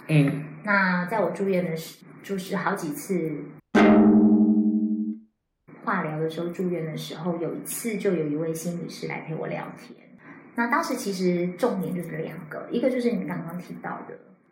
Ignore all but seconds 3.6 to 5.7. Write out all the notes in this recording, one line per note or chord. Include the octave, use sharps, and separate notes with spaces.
G#3 A3 D#4 G4 D#5 F5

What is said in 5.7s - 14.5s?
化疗的时候住院的时候，有一次就有一位心理师来陪我聊天。那当时其实重点就是两个，一个就是你刚刚提到的，